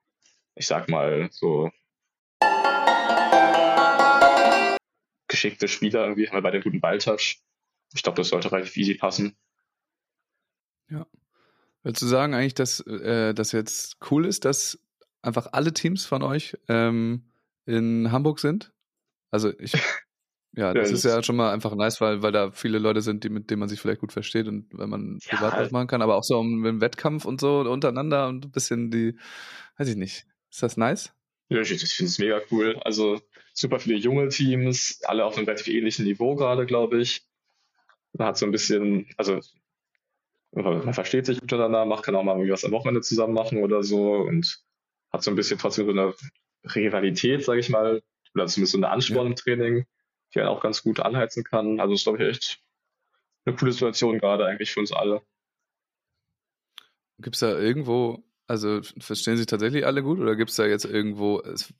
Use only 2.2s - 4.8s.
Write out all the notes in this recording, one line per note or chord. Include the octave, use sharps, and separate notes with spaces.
G3 A5
C#4 A5
A#3 A#5
A#3
A5
E3 G5
E3
C#4
C#4
C#4 F5
G4
A#3
G4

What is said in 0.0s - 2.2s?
ich sag mal, so